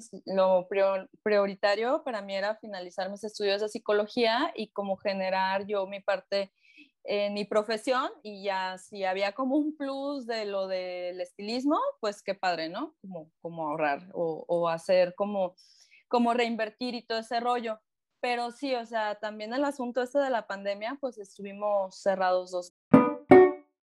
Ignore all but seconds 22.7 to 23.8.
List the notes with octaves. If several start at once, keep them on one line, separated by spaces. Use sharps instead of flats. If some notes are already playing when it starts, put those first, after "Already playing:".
B3 D4
D4 F#4